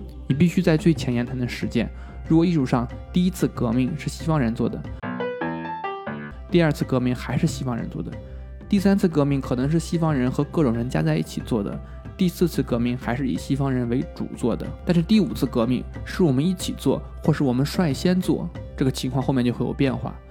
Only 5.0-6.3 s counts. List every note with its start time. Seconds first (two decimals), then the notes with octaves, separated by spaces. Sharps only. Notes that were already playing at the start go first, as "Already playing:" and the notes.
5.03 B1
5.20 B4
5.41 E2
5.65 A5
5.84 G4
6.07 D2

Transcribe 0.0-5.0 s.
你必须在最前沿才能实践。如果艺术上第一次革命是西方人做的，